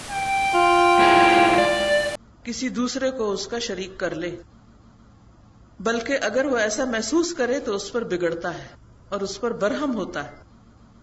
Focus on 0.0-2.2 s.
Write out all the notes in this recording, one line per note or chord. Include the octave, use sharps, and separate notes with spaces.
G5
F4
G#2 E4 G#4
D5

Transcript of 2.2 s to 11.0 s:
کسی دوسرے کو اس کا شریک کر لے۔ بلکہ اگر وہ ایسا محسوس کرے تو اس پر بگڑتا ہے اور اس پر برہم ہوتا ہے۔